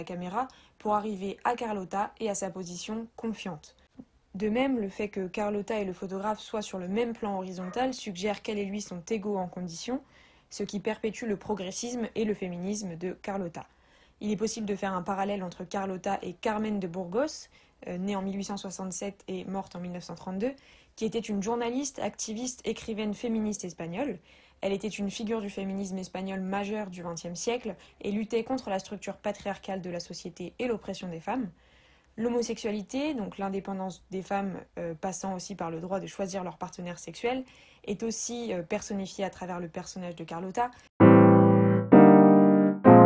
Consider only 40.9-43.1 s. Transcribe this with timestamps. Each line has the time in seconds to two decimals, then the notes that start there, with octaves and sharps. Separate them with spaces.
41.00 A2 E3 G3 C4
41.92 D3 G3 A#3 D#4
42.84 A#2 F3 G#3 C4